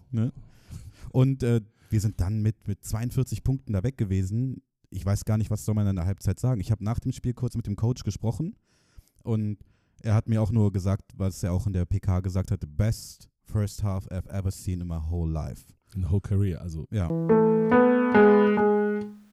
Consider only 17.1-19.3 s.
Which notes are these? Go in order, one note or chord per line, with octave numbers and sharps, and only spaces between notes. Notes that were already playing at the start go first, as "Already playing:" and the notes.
Already playing: E3
A3
B3
G#3
G#3